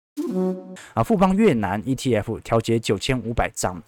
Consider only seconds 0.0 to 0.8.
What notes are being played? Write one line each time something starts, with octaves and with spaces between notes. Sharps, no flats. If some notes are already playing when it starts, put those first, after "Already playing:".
D4
F4
B3
F#3